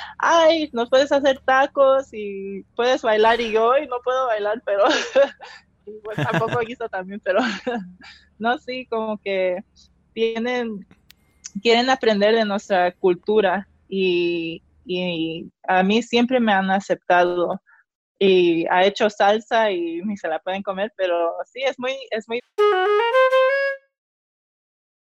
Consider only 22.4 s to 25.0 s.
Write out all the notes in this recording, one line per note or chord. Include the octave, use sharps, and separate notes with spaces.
G#4
F#4
G#4
A#4
C5
C5
C#5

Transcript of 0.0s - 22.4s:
ay, nos puedes hacer tacos y puedes bailar y yo hoy no puedo bailar, pero tampoco hizo también, pero no, sí, como que tienen, quieren aprender de nuestra cultura y, y a mí siempre me han aceptado y ha hecho salsa y se la pueden comer, pero sí, es muy, es muy